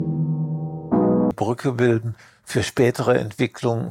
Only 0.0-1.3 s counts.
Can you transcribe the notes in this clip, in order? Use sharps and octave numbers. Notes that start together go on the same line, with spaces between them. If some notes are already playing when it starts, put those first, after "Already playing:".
Already playing: E1 E2 D#3
B1 B2 G#3 B3 D#4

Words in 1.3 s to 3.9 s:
Brücke bilden für spätere Entwicklungen,